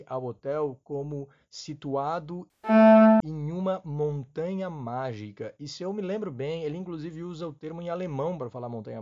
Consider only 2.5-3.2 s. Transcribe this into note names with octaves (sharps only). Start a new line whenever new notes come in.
A3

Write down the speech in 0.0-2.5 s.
ao hotel como situado